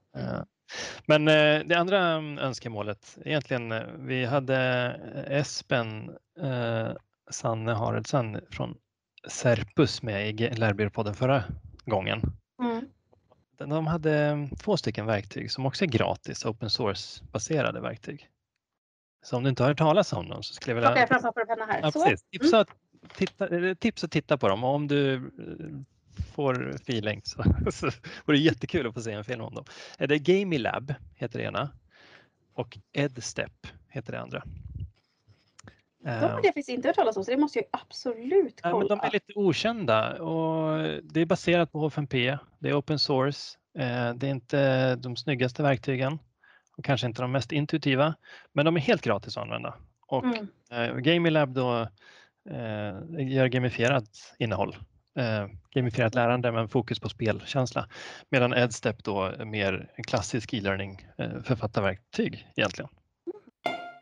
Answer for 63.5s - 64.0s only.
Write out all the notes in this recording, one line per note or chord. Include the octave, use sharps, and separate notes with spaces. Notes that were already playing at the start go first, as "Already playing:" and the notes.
F5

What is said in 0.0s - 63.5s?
Uh, men uh, det andra önskemålet, egentligen, uh, vi hade Espen Sanne Haraldsson från Serpus med i Lärbyråpodden förra gången. Mm. De hade två stycken verktyg som också är gratis, open source baserade verktyg. Så om du inte har hört talas om dem så skulle jag vilja... Plockar jag fram papper och penna här. Ja, precis. Tips, att titta, tips att titta på dem och om du eh, får feeling så, så vore det jättekul att få se en film om dem. Det är Gamilab heter det ena och Edstep heter det andra. De har jag faktiskt inte hört talas om så det måste jag absolut kolla. Ja, de är lite okända och det är baserat på H5P. Det är open source. Eh, det är inte de snyggaste verktygen och kanske inte de mest intuitiva, men de är helt gratis att använda. Och mm. eh, Gamilab då eh, gör gamifierat innehåll, eh, gamifierat lärande med fokus på spelkänsla, medan Edstep då är mer en klassisk e-learning eh, författarverktyg egentligen.